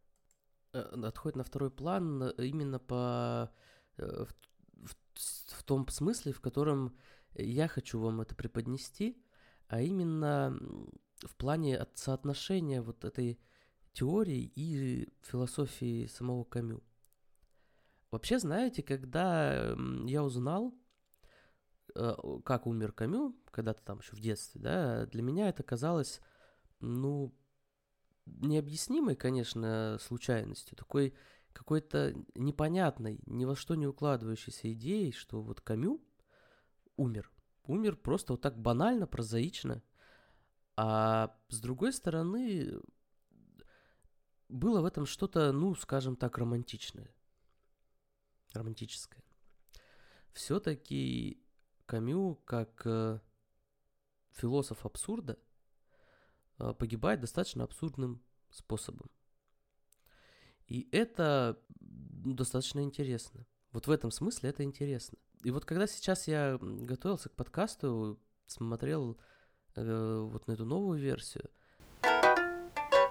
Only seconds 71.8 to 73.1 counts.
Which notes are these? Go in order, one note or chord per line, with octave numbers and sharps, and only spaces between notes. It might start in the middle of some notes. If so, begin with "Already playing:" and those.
B3 E4 A4 A#4
F#4 B4 D#5 G5
F4
D4
G3 B4 C#5